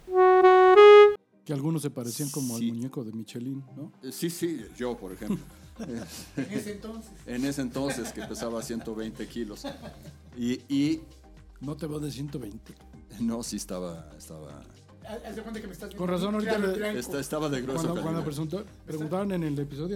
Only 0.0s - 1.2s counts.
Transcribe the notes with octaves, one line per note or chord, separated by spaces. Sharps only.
F#4
F#4
G#4